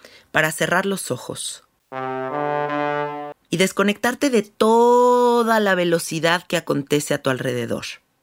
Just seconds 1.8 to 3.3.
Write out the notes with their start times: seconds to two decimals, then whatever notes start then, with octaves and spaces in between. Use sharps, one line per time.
1.92 C3
2.31 D3
2.69 D3